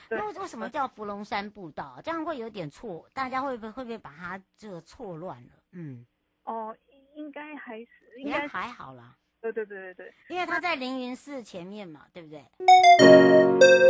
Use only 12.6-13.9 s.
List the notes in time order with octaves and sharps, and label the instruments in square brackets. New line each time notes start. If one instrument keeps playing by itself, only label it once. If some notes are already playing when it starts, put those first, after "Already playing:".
Already playing: [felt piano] F#4
[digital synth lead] F#5
F5
[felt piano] C#3 F#3 A#3 C#4 F4 [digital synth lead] D#5
[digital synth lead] C5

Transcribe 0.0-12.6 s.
那为什么叫芙蓉山步道？这样会有点错，大家会不会会不会把它这个错乱了？嗯，哦，应该还是应该还好啦。对对对对对，因为它在凌云寺前面嘛，对不对？